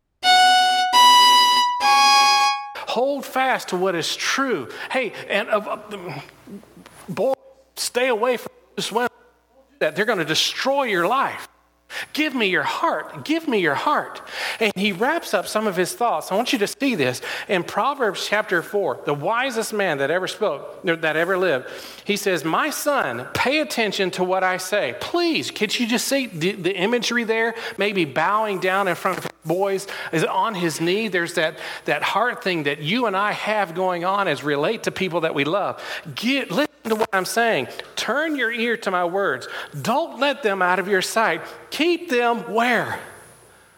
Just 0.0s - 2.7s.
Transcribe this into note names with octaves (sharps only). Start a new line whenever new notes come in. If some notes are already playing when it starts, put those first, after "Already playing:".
F#5
B5
G#5 C#6